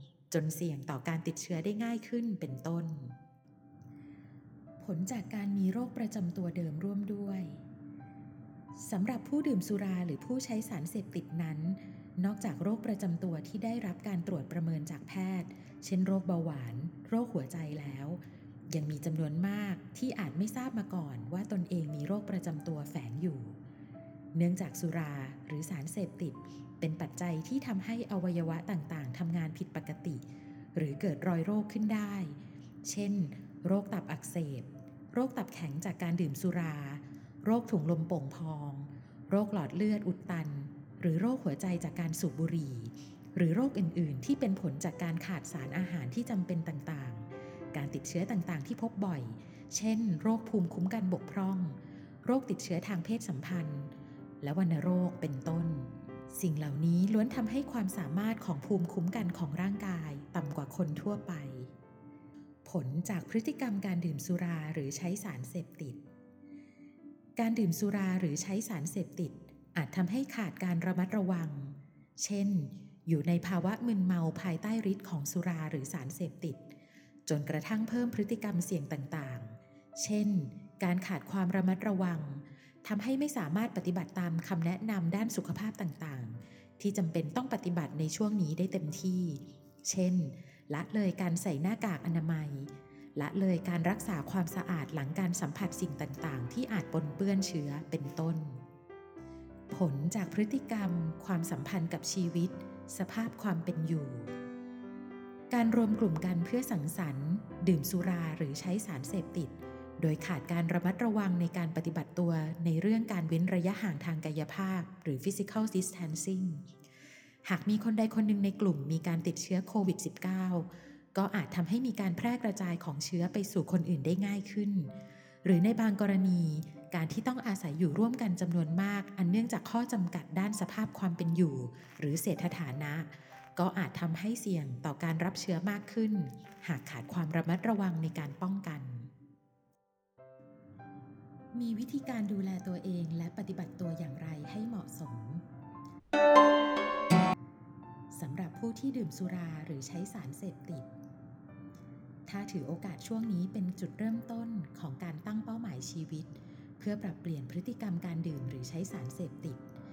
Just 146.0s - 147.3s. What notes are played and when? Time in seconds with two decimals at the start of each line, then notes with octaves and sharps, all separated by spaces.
146.13 D4 D5 F#5
146.35 C5 C6
146.77 C#5
147.10 F3 F#3 A3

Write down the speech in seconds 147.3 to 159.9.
สำหรับผู้ที่ดื่มสุราหรือใช้สารเสพติดถ้าถือโอกาสช่วงนี้เป็นจุดเริ่มต้นของการตั้งเป้าหมายชีวิตเพื่อปรับเปลี่ยนพฤติกรรมการดื่มหรือใช้สารเสพติด